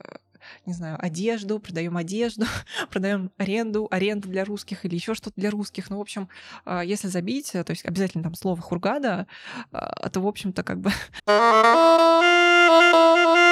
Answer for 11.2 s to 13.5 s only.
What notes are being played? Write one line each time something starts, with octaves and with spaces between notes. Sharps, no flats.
G#3
A#3
A3
A#3
E4
E4
F4
E4
F4
E4
F4
E4
F4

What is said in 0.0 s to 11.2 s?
не знаю, одежду, продаем одежду, продаем аренду, аренду для русских или еще что-то для русских. Ну, в общем, а, если забить, то есть обязательно там слово хургада, а, то, в общем-то, как бы